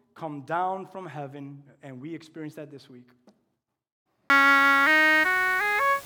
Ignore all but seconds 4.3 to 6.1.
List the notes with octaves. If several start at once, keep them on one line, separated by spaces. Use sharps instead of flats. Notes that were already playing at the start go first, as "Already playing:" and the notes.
Already playing: C#4
D#4
F#4
G#4
C#5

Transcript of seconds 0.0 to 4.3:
come down from heaven, and we experienced that this week.